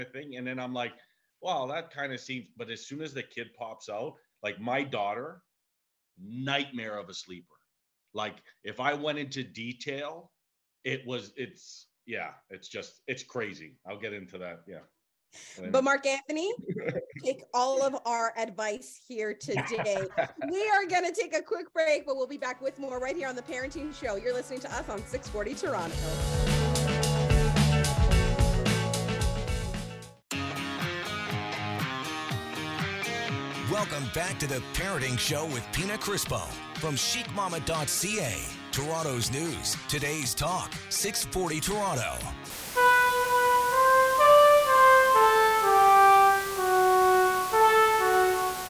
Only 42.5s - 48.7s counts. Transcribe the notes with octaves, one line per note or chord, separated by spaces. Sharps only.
B4
B4
C5
D5
C5
A4
G4
F#4
A4
F#4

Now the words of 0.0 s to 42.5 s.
of thing. And then I'm like, wow, that kind of seems. But as soon as the kid pops out, like my daughter, nightmare of a sleeper. Like if I went into detail, it was it's yeah, it's just it's crazy. I'll get into that. Yeah. But Mark Anthony, take all of our advice here today. we are going to take a quick break, but we'll be back with more right here on the Parenting Show. You're listening to us on 640 Toronto. Welcome back to the Parenting Show with Pina Crispo from chicmama.ca. Toronto's news, today's talk, 640 Toronto.